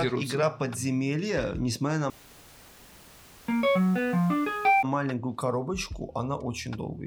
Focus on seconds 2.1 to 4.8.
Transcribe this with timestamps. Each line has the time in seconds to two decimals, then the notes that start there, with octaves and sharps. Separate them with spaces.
3.48 A#3
3.63 C#5
3.75 F#3
3.96 B3
4.13 F3
4.30 D4
4.46 G#4
4.65 G5